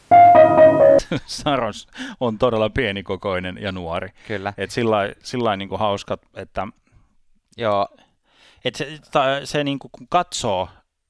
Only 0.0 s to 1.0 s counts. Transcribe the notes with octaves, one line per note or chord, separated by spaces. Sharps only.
F5
D#5
D#5
C#5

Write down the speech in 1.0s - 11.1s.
Saros on todella pienikokoinen ja nuori. Kyllä. Et sillä lailla niin hauskat, että Joo, et se, ta, se niin kuin, kun katsoo